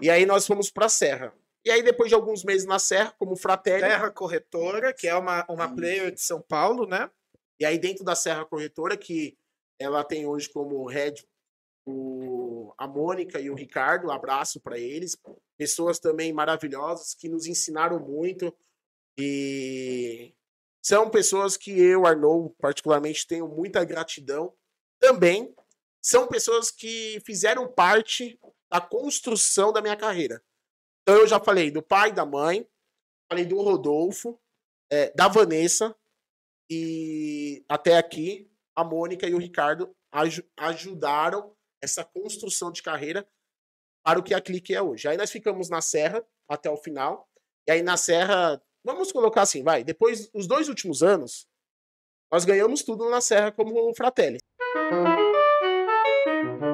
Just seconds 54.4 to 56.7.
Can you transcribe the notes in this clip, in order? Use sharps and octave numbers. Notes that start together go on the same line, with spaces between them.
B4
D#4
F3
E4
G#4
D5
F#4
A4
C#5
D#4
B2
D3